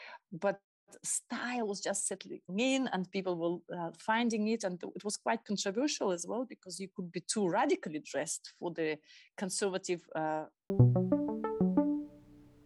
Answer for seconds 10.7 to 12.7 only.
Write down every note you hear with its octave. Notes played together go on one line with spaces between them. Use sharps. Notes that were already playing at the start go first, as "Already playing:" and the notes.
Already playing: G3
B2
F#3
D4
A3
A4
F#3
D4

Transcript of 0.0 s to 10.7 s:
But style was just settling in and people were uh, finding it and it was quite controversial as well because you could be too radically dressed for the conservative uh,